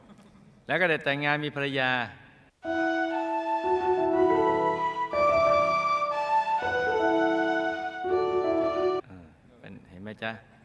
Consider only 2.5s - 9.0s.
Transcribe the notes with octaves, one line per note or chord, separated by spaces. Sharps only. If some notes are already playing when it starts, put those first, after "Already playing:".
E4 F#5
A5
F#4
F#4
E4
F#4 B5
A4
B4
D5 D6
E5
D5
A5
B4 F#5
B4
A4
E4
F#4
A4 D5
F#4
E4
E4 D5
F#4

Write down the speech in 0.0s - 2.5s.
แล้วก็ได้แต่งงานมีภรรยา